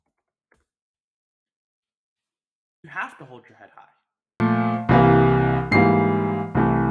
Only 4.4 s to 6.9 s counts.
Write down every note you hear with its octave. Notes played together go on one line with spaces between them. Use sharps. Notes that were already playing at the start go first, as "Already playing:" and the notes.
Already playing: A#2 F3 A3
C2 C3 E3 G3 A#3
G#2 E3 G3 A#3 C7
C2 C3 E3 A3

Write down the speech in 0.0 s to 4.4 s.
You have to hold your head high.